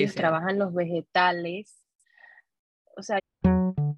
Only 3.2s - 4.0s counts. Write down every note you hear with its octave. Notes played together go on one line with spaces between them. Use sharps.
E2 F#3
D3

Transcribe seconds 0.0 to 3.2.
trabajan los vegetales. O sea,